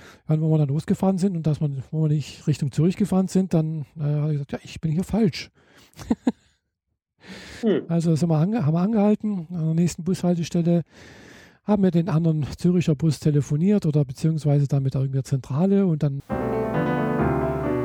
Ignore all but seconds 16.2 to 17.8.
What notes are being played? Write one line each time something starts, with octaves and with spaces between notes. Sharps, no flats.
C2 B2 C4
A3
A3
A3
E2 D3 F3 B3
B3
A3
B3
D2 C3 E3 F4
E4
B2 D4